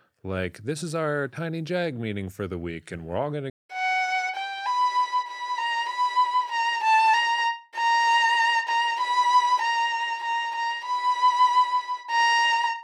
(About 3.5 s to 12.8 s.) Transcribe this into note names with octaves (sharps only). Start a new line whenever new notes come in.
F#5
G5
B5
B5
A#5
B5
A#5
A5
A#5
A#5
A#5
B5
A#5
A#5
A#5
B5
A#5